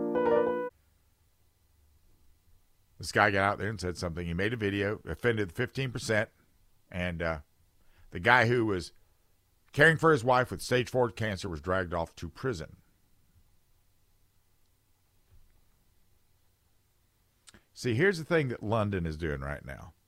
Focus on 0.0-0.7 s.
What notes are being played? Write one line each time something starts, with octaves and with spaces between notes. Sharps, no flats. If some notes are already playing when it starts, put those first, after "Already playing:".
Already playing: F3 A#3 D4
B4
A#4
D5
B4
B4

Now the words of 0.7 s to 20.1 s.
This guy got out there and said something. He made a video, offended 15%, and uh, the guy who was caring for his wife with stage four cancer was dragged off to prison. See, here's the thing that London is doing right now,